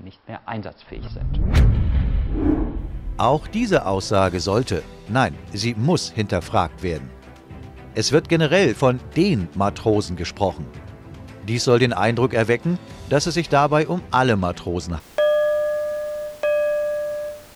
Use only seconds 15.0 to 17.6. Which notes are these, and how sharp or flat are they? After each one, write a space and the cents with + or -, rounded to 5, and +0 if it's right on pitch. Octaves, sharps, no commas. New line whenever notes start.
D5 +35
D5 +20